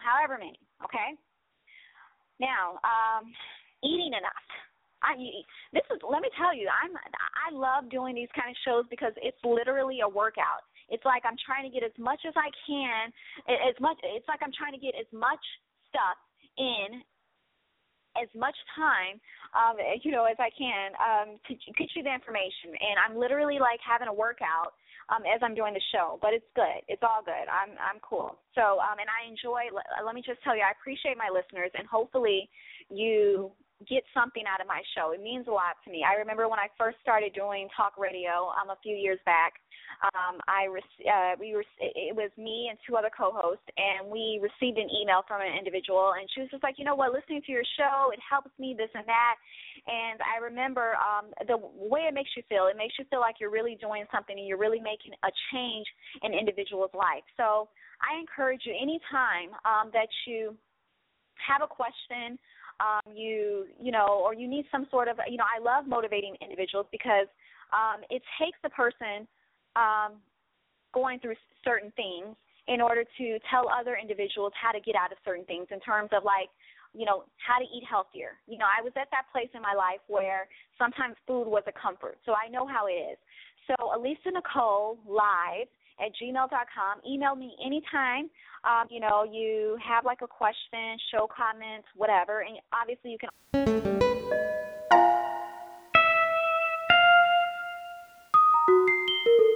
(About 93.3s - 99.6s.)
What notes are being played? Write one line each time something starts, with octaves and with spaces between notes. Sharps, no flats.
C#4
A3
G3
B4
D#5
F4 E5 F5 G#5 A#5
E5
F5
D#6
A#5
F#4
C7
G7
A#4
A4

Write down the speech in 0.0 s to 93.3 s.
however many, okay? Now, um, eating enough. I this is let me tell you, I'm I love doing these kind of shows because it's literally a workout. It's like I'm trying to get as much as I can, as much. It's like I'm trying to get as much stuff in as much time um you know as I can um to get you the information and I'm literally like having a workout um as I'm doing the show but it's good it's all good I'm I'm cool so um and I enjoy let, let me just tell you I appreciate my listeners and hopefully you get something out of my show. It means a lot to me. I remember when I first started doing talk radio um a few years back um, I re- uh, we were it was me and two other co-hosts, and we received an email from an individual, and she was just like, you know what, listening to your show, it helps me this and that, and I remember um, the way it makes you feel. It makes you feel like you're really doing something, and you're really making a change in individual's life. So I encourage you anytime um, that you have a question um, you you know or you need some sort of you know i love motivating individuals because um, it takes a person um, going through certain things in order to tell other individuals how to get out of certain things in terms of like you know how to eat healthier. You know i was at that place in my life where sometimes food was a comfort so i know how it is. So alisa nicole live at gmail.com. email me anytime um, you know you have like a question show comments whatever and obviously you can